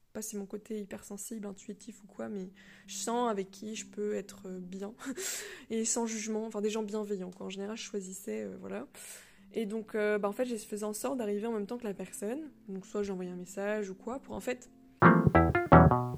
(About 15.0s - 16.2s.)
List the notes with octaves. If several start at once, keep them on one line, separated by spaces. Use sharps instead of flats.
E3 F3 G3 A3 A#3 C4
E2 E4 G4
F4
E2 B2 E3 F#3 G3 C#4
B2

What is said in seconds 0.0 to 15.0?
pas si mon côté hypersensible, intuitif ou quoi, mais je sens avec qui je peux être euh, bien et sans jugement. Enfin, des gens bienveillants. Quoi. En général, je choisissais, euh, voilà. Et donc, bah, en fait, je faisais en sorte d'arriver en même temps que la personne. Donc, soit j'envoyais un message ou quoi, pour en fait